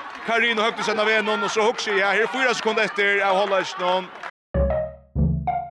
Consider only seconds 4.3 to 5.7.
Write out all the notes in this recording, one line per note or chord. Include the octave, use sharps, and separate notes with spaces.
C#2 C3 F3 C#5
D#5
D2 C#3 E3 A3
F5